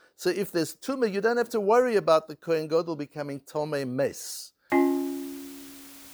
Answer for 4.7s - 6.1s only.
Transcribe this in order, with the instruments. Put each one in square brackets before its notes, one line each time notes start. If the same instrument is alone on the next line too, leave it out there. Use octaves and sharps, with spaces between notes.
[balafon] C#4 F4 D#5 G#5